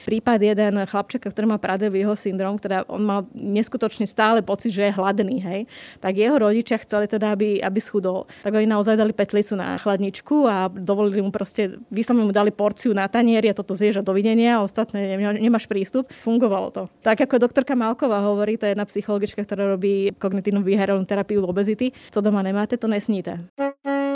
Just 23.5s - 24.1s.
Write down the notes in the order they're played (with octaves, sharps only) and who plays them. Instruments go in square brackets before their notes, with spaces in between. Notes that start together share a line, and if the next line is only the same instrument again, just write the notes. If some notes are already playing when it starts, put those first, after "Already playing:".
[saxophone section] C#4
C#4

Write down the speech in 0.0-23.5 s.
prípad jeden chlapčeka, ktorý má Prader-Wilho syndrom, teda on mal neskutočne stále pocit, že je hladný, hej, tak jeho rodičia chceli teda, aby, aby schudol. Tak oni naozaj dali petlicu na chladničku a dovolili mu proste, vyslovene mu dali porciu na tanieri a toto zježa dovidenia a ostatné nemáš prístup. Fungovalo to. Tak ako doktorka Malková hovorí, to je jedna psychologička, ktorá robí kognitívnu výherovnú terapiu obezity, co doma nemáte, to nesníte.